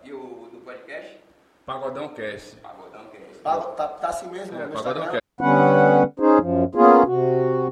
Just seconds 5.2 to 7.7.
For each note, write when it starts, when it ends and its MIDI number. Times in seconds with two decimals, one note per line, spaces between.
5.41 6.03 50
5.41 6.03 55
5.41 6.03 59
5.41 6.03 61
5.41 6.03 71
5.41 6.03 78
6.20 6.38 61
6.20 6.38 63
6.20 6.38 68
6.20 6.38 72
6.39 6.64 42
6.39 6.64 53
6.75 7.03 58
6.75 7.03 59
6.75 7.03 61
6.75 7.03 65
6.75 7.03 68
7.06 7.68 48
7.06 7.68 66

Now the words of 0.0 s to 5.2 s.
e o do podcast, Pagodão Cast. Pagodão Cast. Tá, tá assim mesmo É, no Pagodão Instagram?